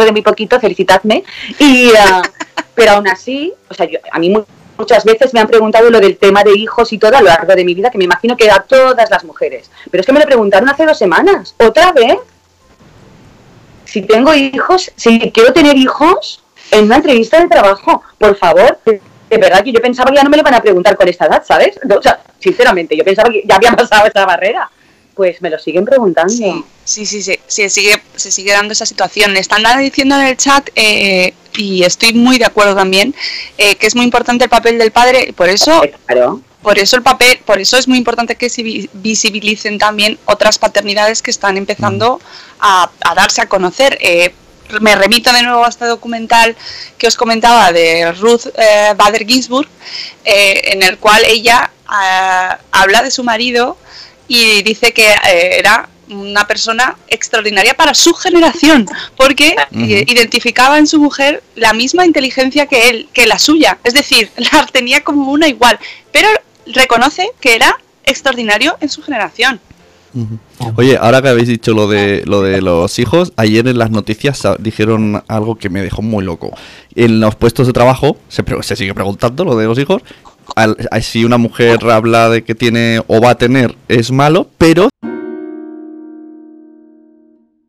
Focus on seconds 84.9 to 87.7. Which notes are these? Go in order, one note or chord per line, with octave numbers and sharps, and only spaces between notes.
A#3 D#4 F4 F#4 C5